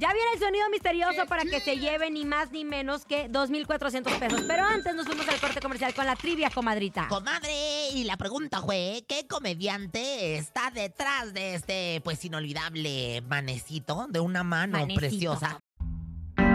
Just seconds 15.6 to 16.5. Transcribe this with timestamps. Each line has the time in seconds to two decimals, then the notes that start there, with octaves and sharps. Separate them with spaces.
15.80 E2
16.38 E1 C#2 F#3 G3 A#3 C#4